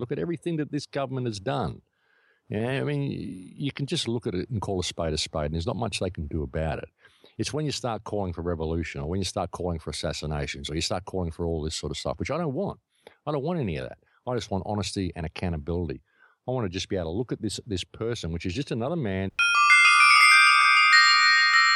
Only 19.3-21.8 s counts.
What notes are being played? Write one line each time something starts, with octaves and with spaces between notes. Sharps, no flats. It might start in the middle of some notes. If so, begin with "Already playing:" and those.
F6 D#7
D6
F#6 C7
D#6 D#7
F#6 D7
C#7
D#6 C7
G6
D#6
G6
D#6
F#6 A#6
D#6
F#6
D#6
E6 A#6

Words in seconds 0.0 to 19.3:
Look at everything that this government has done. Yeah, I mean, you can just look at it and call a spade a spade, and there's not much they can do about it. It's when you start calling for revolution, or when you start calling for assassinations, or you start calling for all this sort of stuff, which I don't want. I don't want any of that. I just want honesty and accountability. I want to just be able to look at this this person, which is just another man.